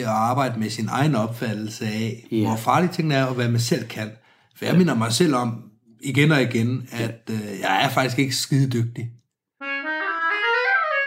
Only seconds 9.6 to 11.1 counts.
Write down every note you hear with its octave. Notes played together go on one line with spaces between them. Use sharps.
C#4
D#4
G4
E4
E4
G#4
A#4
B4
G5
E5
D#5
C#5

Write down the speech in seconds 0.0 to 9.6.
at arbejde med sin egen opfattelse af, yeah. hvor farlige tingene er, og hvad man selv kan. For jeg minder mig selv om, igen og igen, at øh, jeg er faktisk ikke skide dygtig.